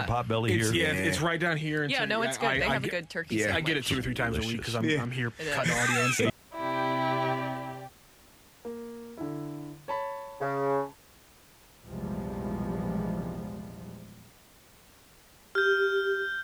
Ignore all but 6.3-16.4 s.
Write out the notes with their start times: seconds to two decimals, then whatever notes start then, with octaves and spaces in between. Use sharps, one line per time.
6.55 C3 E4 G4 D5
8.65 A#3
9.17 D3 E4
9.88 C#5 A5 B5
10.41 C#3
11.83 A#1 E2 C3 F3 G3 G#3
15.55 G4 F6 G6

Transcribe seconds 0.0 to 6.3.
at Potbelly it's, here. yeah, it's right down here. Yeah, no, it's good. I- they I have a good turkey yeah, sandwich. I get it two or three times a week because I'm, Yeah. I'm here It is. cutting audio and